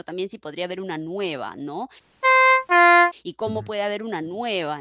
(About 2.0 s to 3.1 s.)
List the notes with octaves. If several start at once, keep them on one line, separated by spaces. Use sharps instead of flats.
C5
F4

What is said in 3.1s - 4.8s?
Y cómo puede haber una nueva.